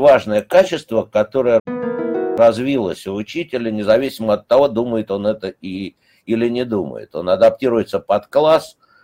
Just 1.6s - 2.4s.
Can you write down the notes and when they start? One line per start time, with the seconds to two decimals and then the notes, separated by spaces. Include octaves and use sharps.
1.67 B3
1.82 A#3
1.98 E4
2.14 F#4